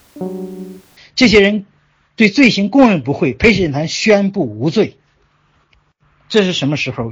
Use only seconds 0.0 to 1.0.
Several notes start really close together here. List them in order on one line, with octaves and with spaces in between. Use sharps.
D4 F#3 G3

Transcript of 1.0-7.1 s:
这些人对罪行供认不讳，陪审团宣布无罪。这是什么时候？